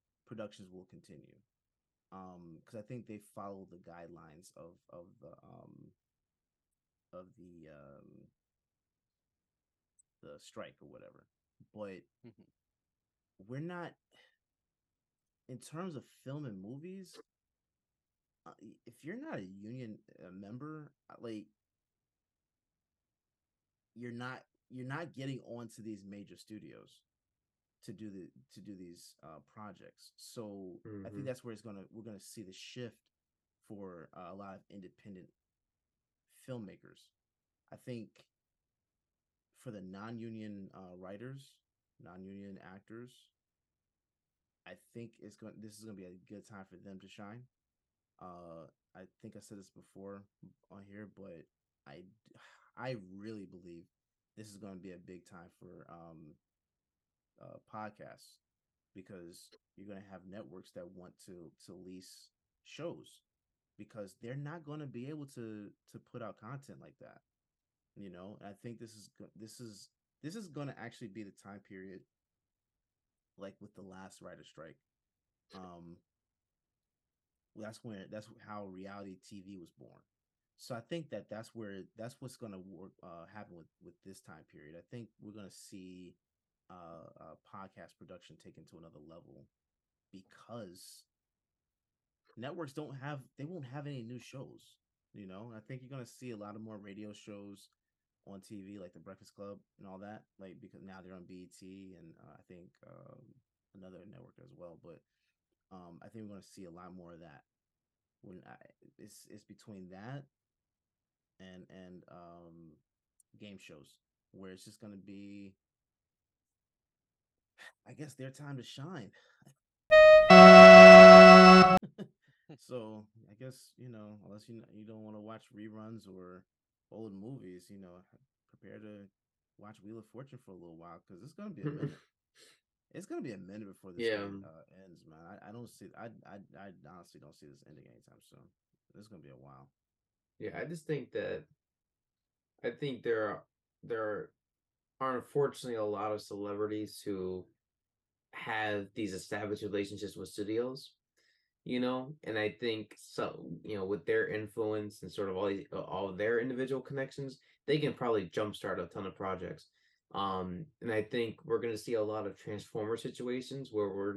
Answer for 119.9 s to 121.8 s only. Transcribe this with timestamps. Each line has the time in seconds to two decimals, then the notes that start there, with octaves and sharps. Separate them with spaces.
119.92 D#5
120.30 F#3 E5 E6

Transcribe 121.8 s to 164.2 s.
So i guess you know unless you you don't want to watch reruns or old movies you know prepare to watch wheel of fortune for a little while because it's going to be a minute. It's going to be a minute before this Yeah. thing, uh, ends man. I, I don't see I, I i honestly don't see this ending anytime soon. It's going to be a while. Yeah, I just think that I think there are there are unfortunately a lot of celebrities who have these established relationships with studios you know and i think so you know with their influence and sort of all these all their individual connections they can probably jumpstart a ton of projects um and i think we're going to see a lot of transformer situations where we're